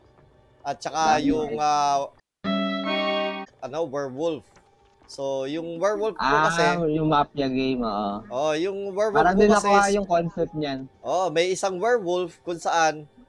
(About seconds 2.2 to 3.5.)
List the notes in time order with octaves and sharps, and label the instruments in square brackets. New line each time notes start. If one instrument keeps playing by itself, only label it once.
[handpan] G3 C#4 [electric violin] E5
[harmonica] D#4 [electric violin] G4 C#6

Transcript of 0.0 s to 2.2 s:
at saka yung ah,